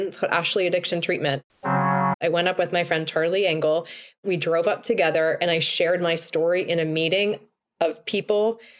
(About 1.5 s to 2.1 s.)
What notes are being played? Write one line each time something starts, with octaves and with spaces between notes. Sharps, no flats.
C#3 F#3 C4